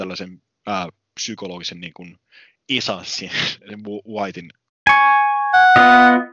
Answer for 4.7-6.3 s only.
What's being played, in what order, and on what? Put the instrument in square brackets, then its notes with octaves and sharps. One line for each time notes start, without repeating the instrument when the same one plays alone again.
[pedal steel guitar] G#5 C#6
[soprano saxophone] F#5
[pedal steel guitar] B3 F4 D#5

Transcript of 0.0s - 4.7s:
tällaisen ää, psykologisen niin kuin isanssin Whitein